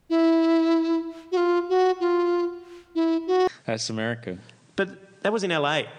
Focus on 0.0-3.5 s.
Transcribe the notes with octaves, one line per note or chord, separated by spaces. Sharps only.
E4
F#4
F4
F#4
F4
E4
F#4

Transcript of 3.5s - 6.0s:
That's America. but that was in LA.